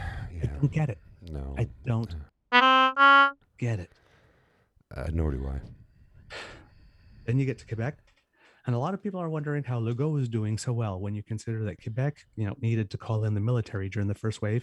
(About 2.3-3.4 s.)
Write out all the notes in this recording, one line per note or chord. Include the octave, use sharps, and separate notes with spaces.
B3
C4
C#4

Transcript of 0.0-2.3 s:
I don't get it. No. I don't